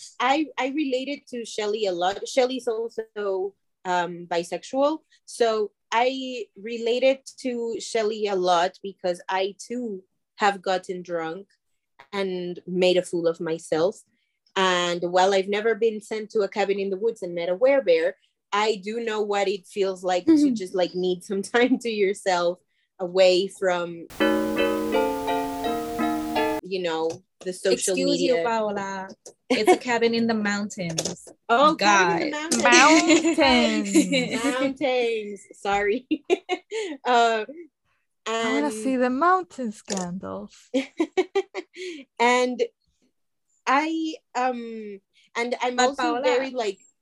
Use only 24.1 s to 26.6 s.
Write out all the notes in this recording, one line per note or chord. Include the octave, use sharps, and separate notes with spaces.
A3 D#4 F#4 A#4 C#5
A3 D#4 F#4 A#4 C#5
C#4 A4 C5 F5 A5
C#4 A4 C5 F5 A5
A#3 D#4 A#4 F5
A#3 D#4 A#4 F5
D#4 A4 D#5 F#5 A5